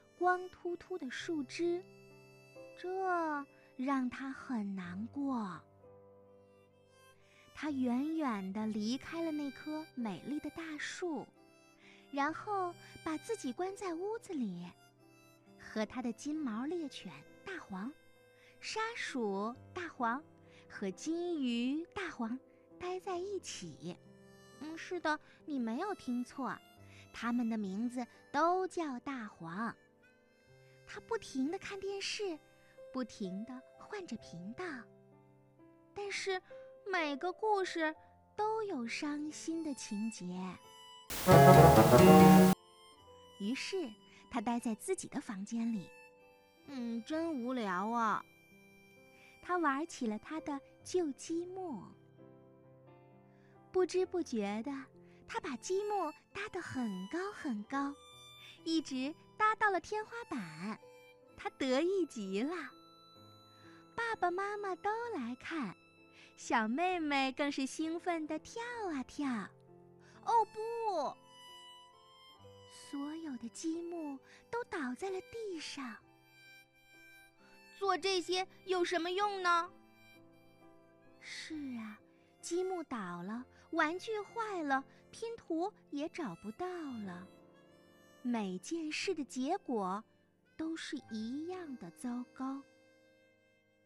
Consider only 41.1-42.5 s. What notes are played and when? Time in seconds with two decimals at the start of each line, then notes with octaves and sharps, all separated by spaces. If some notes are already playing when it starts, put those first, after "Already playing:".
41.27 F#3
41.31 C#3 E3
41.46 F#3
41.54 D#2 D#3
41.61 E3
41.76 D#2 A2
41.91 B2
41.98 F#3
42.06 D#3
42.20 F#3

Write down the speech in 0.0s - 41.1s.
光秃秃的树枝，这让他很难过。他远远地离开了那棵美丽的大树，然后把自己关在屋子里，和他的金毛猎犬大黄、沙鼠大黄和金鱼大黄待在一起。嗯，是的，你没有听错，他们的名字都叫大黄。他不停地看电视，不停地换着频道，但是。每个故事都有伤心的情节，